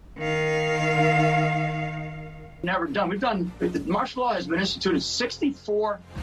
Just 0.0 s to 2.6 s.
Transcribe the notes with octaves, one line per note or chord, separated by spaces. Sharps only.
D#3 F5